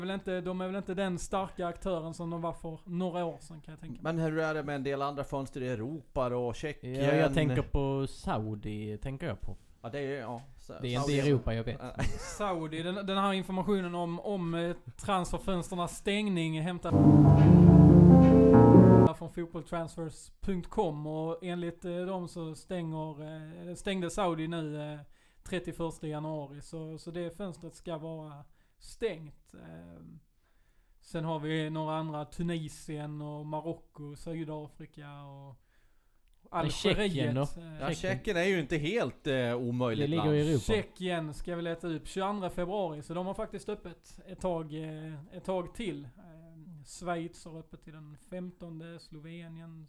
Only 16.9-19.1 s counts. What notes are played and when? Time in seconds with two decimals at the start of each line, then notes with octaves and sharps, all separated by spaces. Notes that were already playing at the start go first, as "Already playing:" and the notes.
Already playing: G#1 G2 D3
17.03 G#1
17.24 D2
17.46 F3
17.68 D2
17.89 F3
18.10 C4
18.31 A3
18.53 A#2
18.74 F#3